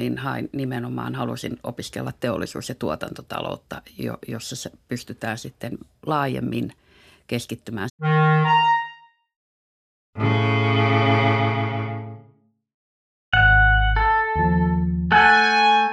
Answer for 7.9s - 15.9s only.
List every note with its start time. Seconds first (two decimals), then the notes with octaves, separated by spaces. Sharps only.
8.02 D#3
8.45 A#5
10.17 A2 C#3
13.33 G#1 F#5
13.96 A4
14.36 D#2 F3
15.12 A3 A4 F#5 G#5 G6